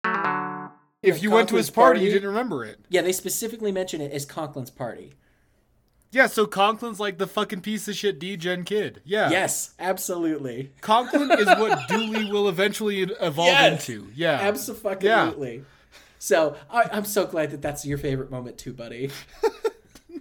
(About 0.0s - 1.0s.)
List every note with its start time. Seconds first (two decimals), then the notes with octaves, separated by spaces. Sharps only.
0.04 F#3 A3
0.14 E3 G3
0.24 D3 F#3